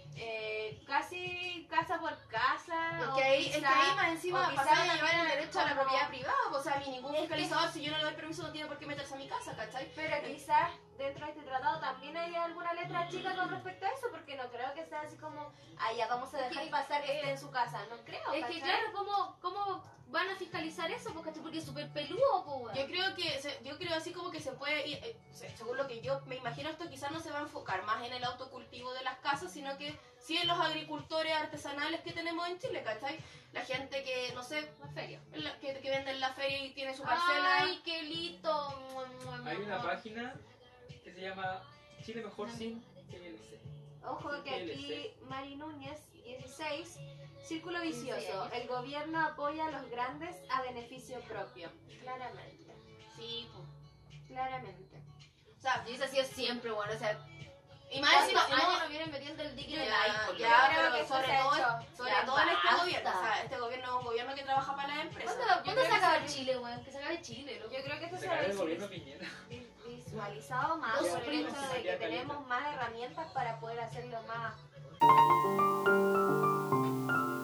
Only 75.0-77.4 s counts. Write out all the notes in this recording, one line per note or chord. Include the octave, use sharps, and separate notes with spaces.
D3 A#5
C6
A#5
C6
G3
D6
G3 F6
E6
D3
D6
C3 C6
F6
C3 E6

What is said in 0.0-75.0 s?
eh, casi casa por casa. Es que ahí, es que quizá- ahí más encima quizá pasaron a llevar el derecho a la propiedad privada. pues, O sea, a mí ningún que- fiscalizador, si yo no le doy permiso, no tiene por qué meterse a mi casa, ¿cachai? Pero quizás dentro de este tratado también hay alguna letra chica con respecto a eso, porque no creo que sea así como, ah, ya vamos a dejar que- pasar que esté en su casa. No creo. Es que ¿cachai? claro, ¿cómo, ¿cómo van a fiscalizar eso? Porque, porque es súper peludo, weón. Yo creo que, se- yo creo así como que se puede, ir, eh, se- según lo que yo me imagino, esto quizás no se va a enfocar más en el autocultivo de las casas, sino que sí en los agricultores artesanales que tenemos en Chile, ¿cachai? La gente que, no sé, Una feria. la- que, que vende en la feria y tiene su parcela. Ay, qué lindo. Hay una página que se llama Chile Mejor Sin TLC. Ojo que aquí. Mari Núñez, 16, círculo 16 vicioso. El gobierno apoya a los grandes a beneficio propio. Claramente, Sí, pues. claramente. O sea, Y eso ha sido siempre, bueno, o sea, y más ¿cuántos encima, no, años nos vienen metiendo el dique en el Ya, iPhone? ya, pero que sobre todo, sobre todo en este gobierno. O sea, este gobierno es un gobierno que trabaja para las empresas. ¿Cuándo, Yo ¿cuándo creo se acaba Chile, weón? Que se acabe Chile, loco. Yo creo que esto Se se va a cae el gobierno Piñera. Vi- visualizado más por el hecho de que tenemos más herramientas para poder hacerlo más,